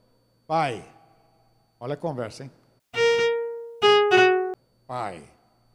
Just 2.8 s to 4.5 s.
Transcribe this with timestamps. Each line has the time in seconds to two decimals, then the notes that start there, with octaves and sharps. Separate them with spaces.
2.95 A#4
3.82 G#4
4.11 F#4